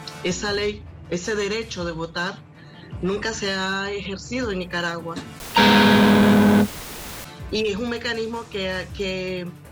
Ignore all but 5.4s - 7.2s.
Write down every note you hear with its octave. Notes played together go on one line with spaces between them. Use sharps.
G2 G#3 B3 A#5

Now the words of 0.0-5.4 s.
esa ley, ese derecho de votar, nunca se ha ejercido en Nicaragua.